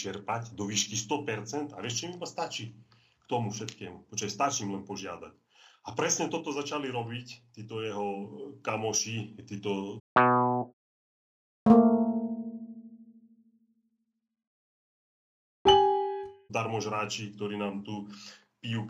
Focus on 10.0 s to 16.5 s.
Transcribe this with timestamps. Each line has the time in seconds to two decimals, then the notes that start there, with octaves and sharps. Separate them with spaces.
10.16 B2
11.66 A3 A#3
15.65 G4 G#5 F#7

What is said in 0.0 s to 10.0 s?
čerpať do výšky 100% a vieš, čo im iba stačí k tomu všetkému. Počuješ, stačí im len požiadať. A presne toto začali robiť títo jeho kamoši, títo